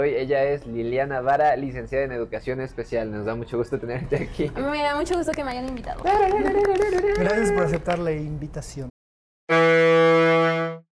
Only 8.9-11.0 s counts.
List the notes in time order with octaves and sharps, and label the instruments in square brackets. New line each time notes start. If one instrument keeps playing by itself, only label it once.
[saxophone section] E3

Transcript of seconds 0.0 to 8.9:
hoy. Ella es Liliana Vara, licenciada en Educación Especial. Nos da mucho gusto tenerte aquí. Me da mucho gusto que me hayan invitado. Gracias por aceptar la invitación.